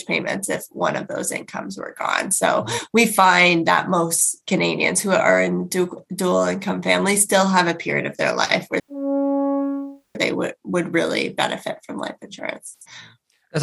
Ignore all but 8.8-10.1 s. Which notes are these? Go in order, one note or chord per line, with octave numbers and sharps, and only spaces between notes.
C#4